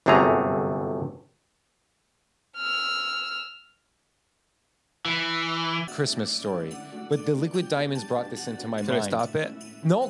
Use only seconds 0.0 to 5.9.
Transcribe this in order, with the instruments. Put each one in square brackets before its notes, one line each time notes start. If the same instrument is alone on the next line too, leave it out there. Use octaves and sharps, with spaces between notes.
[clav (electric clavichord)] G1 F#2 C3 A3 G#4 A#5
[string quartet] E6 F6
[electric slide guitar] E3